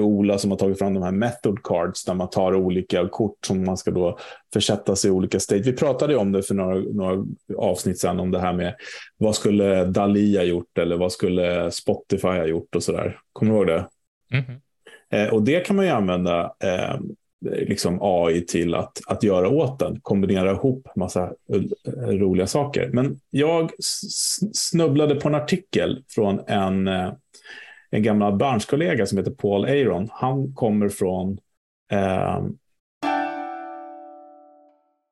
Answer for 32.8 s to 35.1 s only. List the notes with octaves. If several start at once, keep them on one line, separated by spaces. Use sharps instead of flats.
D4 E4 D5 F#5 G5